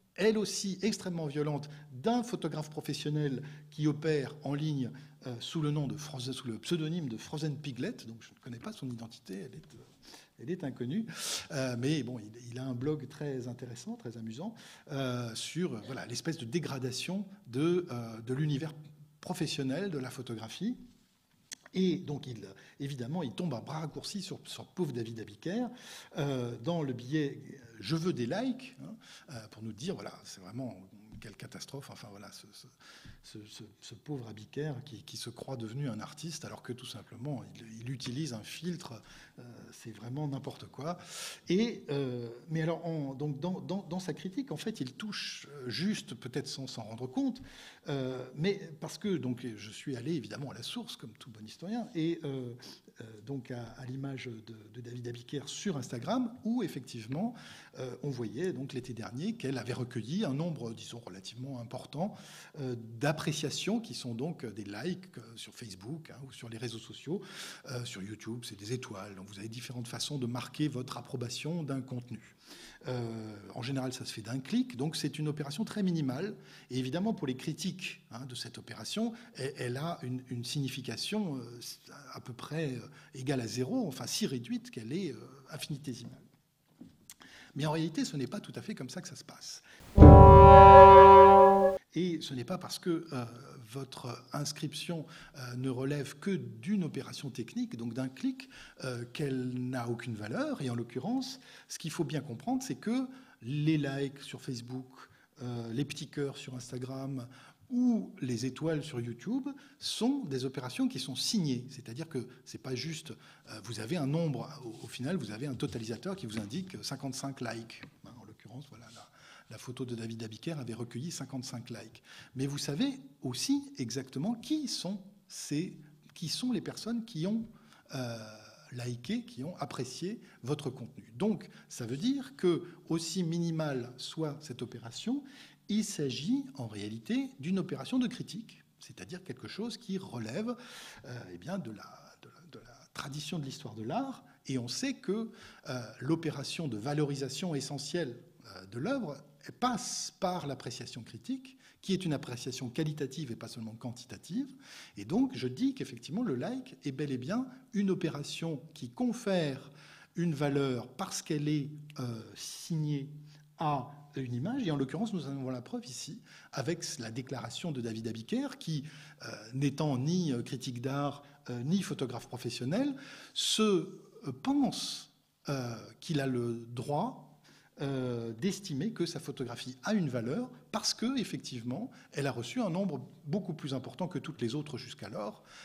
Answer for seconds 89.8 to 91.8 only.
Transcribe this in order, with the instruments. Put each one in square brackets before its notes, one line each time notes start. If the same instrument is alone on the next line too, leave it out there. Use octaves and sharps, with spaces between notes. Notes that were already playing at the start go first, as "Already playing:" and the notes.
[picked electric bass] D#1 G#1 D3 [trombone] G3 [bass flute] C#5